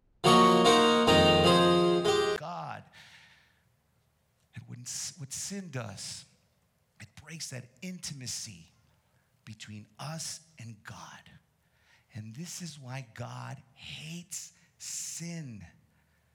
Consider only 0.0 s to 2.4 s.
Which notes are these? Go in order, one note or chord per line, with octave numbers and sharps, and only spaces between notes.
F3 F#3 A#3 F#4 D#5 C#6
A#3 D#4 A#4 C5 F#5
F2 D#3 G#3 D#4 A#5
F3 G#4 C5
G#3 G4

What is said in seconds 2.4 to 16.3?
God." And when, what sin does, it breaks that intimacy between us and God. And this is why God hates sin.